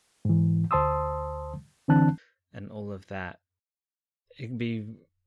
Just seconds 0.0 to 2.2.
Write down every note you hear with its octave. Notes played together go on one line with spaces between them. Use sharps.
G#2 E3
D2 C5 A5 C6 D#6 E6
D3 E3 C4 D4 A5 F#6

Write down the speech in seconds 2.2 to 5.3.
and all of that. It can be